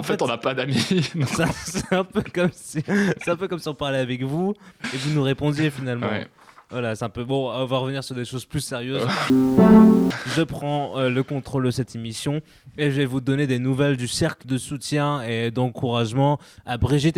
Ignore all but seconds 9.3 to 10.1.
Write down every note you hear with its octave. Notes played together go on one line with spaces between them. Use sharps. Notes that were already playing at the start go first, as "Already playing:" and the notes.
Already playing: C3
F#3 A3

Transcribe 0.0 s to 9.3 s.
fait, on n'a pas d'amis. C'est un peu comme si, c'est un peu comme on parlait avec vous et vous nous répondiez finalement. Ouais. Voilà, c'est un peu bon. On va revenir sur des choses plus sérieuses.